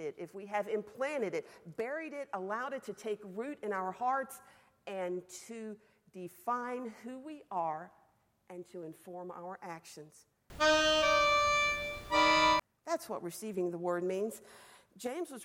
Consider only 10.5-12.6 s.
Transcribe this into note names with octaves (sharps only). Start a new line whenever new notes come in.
D#4
D5
D#3 D5 B5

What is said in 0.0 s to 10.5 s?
it, if we have implanted it, buried it, allowed it to take root in our hearts, and to define who we are and to inform our actions.